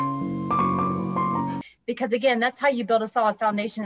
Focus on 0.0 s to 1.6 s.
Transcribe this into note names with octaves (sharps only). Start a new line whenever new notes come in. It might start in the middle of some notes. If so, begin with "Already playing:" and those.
Already playing: C#3 C6
F#1
D6
F#2 C#6
D6
F#1
C6
C#3 A#5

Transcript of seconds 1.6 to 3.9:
Because again, that's how you build a solid foundation.